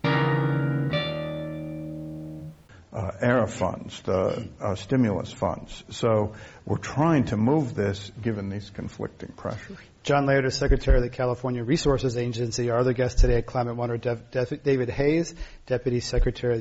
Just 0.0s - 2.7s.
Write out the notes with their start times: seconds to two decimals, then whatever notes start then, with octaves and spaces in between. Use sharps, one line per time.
0.04 D#2 C#3 E3 A#3 A#4 D5
0.90 D#2 D5